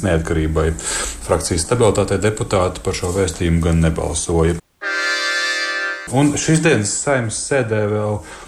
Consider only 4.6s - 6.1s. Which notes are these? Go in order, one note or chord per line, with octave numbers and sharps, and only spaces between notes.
D#4 F4 G4 C5 D5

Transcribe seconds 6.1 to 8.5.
Un šīs dienas saimas sēdē vēl